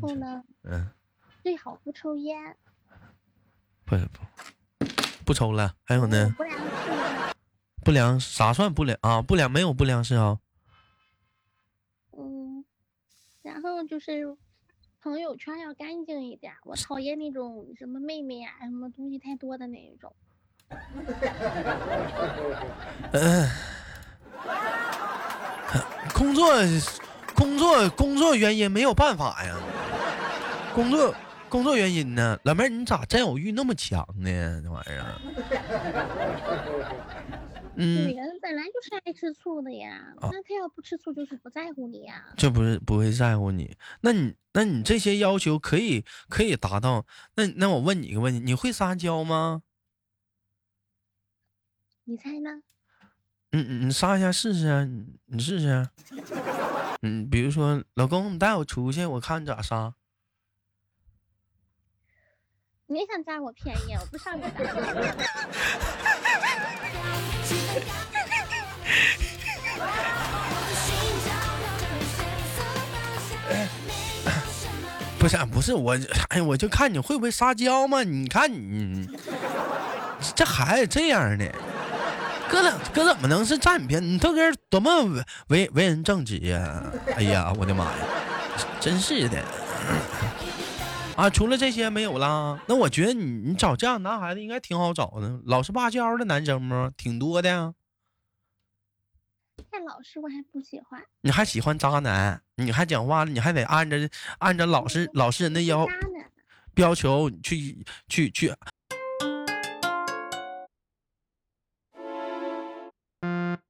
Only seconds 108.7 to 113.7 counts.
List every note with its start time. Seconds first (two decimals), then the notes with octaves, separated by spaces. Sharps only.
108.91 C5
109.20 D4
109.47 G#4
109.63 A5
109.83 F4
110.08 C#5
110.32 F#5
111.97 C#4 E4 F4 A4 C#5
113.23 F3